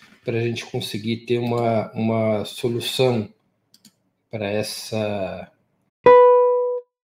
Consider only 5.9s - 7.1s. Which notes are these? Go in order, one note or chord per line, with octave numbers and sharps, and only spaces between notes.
B4